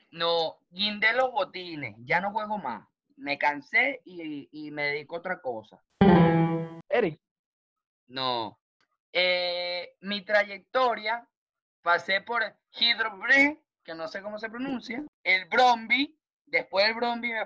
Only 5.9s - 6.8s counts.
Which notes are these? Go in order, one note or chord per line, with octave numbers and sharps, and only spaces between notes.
G3
F3
E3